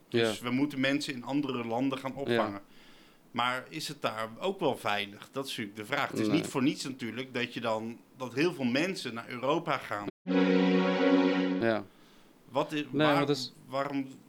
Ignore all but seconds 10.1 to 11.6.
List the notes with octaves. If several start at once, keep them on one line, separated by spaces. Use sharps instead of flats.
F#3 C4 C#4 F#4 A#4 B4